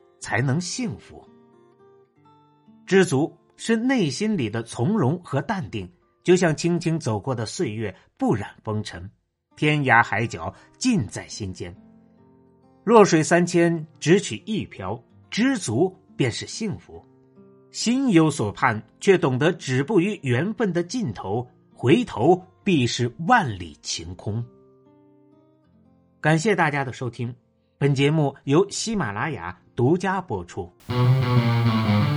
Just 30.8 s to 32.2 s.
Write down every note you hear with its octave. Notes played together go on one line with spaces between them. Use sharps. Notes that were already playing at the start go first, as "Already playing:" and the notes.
B2
C3
B2
A#2
A#2
A2
G#2
D3